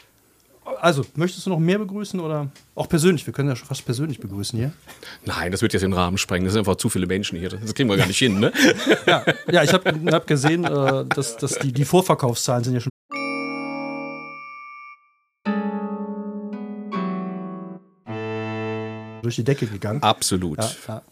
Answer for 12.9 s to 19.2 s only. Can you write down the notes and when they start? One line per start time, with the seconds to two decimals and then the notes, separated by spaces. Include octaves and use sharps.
13.12 D#3 A#3 C#4 D6 C#7 D7
15.45 G3 G#3 C#4 G#4 A4
16.53 B3
16.92 E3 F#3 B3 G4 C#6
18.07 A2 A4